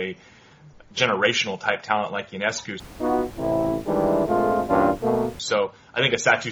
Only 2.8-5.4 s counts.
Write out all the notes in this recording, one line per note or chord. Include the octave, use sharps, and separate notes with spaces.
B3 D#4 F4 F#4
A1 C3 E4
D#3 E3 G3 G#3 D4 E4
A#1 F2 A#2 G#3 A3 F4
G2 A#2 E3 C#4 D4 F4
B2 A3 A#3